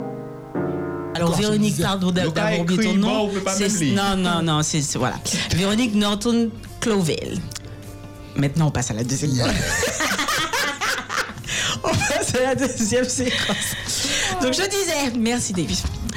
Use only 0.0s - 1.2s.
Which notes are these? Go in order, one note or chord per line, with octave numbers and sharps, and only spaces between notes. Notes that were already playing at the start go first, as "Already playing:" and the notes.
Already playing: C3 D#3 G#3 B3 D#4
F#2 D3 F3